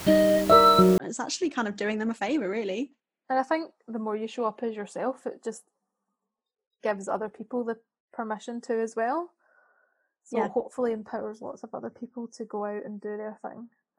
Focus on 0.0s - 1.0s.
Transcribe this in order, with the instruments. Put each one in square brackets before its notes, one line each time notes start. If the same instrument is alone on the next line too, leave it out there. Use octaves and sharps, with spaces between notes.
[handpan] G3 D#4 [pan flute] D#5
[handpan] A#4 D5 E5 [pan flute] E6
[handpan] F#3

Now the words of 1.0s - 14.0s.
It's actually kind of doing them a favor, really. And I think the more you show up as yourself, it just gives other people the permission to as well. So Yeah. hopefully empowers lots of other people to go out and do their thing.